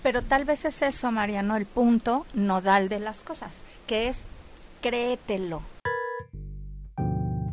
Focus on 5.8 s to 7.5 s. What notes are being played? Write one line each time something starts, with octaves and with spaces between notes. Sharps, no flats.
A#4 B4 B5 G#6 A6
G1
D2 G#2 B2 D3 F3 G5